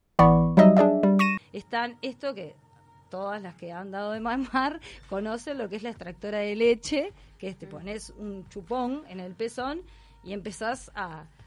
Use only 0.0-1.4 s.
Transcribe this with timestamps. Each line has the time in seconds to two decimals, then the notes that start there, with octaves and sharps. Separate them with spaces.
0.19 A1 E3 B3 D5 B5 C#6
0.57 F#3 G3 D#4 D#5 E5
0.77 D4 G#4 D5 E5
1.03 G3
1.19 C#6 A#6 D#7 E7